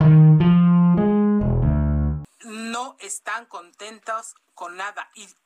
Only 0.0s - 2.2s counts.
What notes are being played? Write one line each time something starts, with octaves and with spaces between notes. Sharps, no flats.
D#3
F3
G#3
E1
D2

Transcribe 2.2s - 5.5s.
no están contentos con nada y